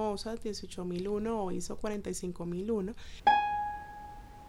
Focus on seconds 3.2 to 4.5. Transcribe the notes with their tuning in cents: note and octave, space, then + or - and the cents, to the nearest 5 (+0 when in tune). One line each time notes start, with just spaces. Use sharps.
G#5 +0